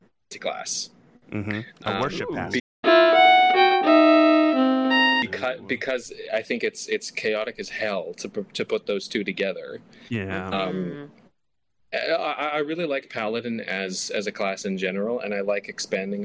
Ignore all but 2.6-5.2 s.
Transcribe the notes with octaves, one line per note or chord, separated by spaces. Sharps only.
E4 F4
F#5
F#4 G5
D#4 E5
C4
A#5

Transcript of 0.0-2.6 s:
class. Mhm. a Um, worship master.